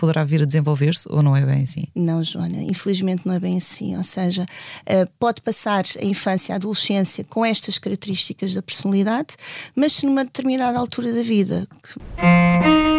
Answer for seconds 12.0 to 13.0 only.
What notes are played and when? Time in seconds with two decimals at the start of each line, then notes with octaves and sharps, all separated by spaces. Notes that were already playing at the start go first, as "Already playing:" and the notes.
12.20 F3
12.63 D#4